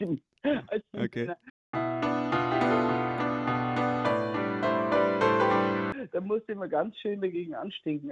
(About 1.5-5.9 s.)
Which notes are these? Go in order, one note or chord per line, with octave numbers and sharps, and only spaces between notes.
B2 E4
B3 D4
B2 F4
E4 G4
B3 D4
F4 A4
B2
B3 D4
B2
B3 D4
A2 B4 D5
G3 D4
A2 C5 E5
G3 D4 B4 D5
A2 A4 C5
G4 B4
G3 D4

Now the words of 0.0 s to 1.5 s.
Okay.